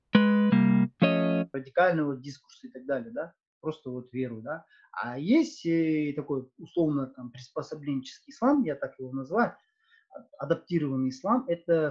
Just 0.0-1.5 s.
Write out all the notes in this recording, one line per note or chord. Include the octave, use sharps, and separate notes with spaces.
G#3 B4
C3 G3 A#3
F3 A3 C#4 C#5 D#5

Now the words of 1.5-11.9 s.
радикального дискурса и так далее, да, просто вот веру, да. А есть э, такой условно там приспособленческий ислам, я так его называю, адаптированный ислам, это